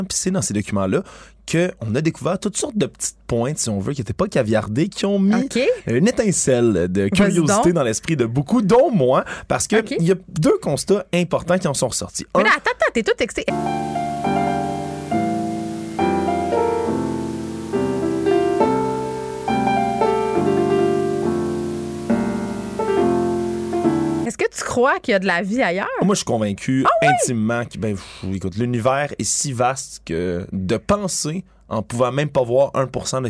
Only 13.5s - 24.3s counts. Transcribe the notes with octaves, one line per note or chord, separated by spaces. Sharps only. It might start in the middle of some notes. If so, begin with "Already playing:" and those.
Already playing: D2 D3 F3 A3 F5
G5
F5
E2 D3 G3 G5
F5
G5
A2 E3 G3 F5
F2 E3 G3 G5
F5
A#4
A4
F2 C3 E3 A3
E2 C3 E3 G3 G4
E4
G4
F4
C2 C3 G3 A4
D2 C3 G3 G5
G5
F5
A4
G4
G2 D3 A3 F4
G4
F4
G4
F4
F2 D3 F3 A3
C2 A#2 A3
A4
G4
F2 C3 F3 A3 F4
F4
E2 D3 A3 E4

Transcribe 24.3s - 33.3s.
Est-ce que tu crois qu'il y a de la vie ailleurs? Moi, je suis convaincu ah intimement que, ben, écoute, l'univers est si vaste que de penser en pouvant même pas voir 1% de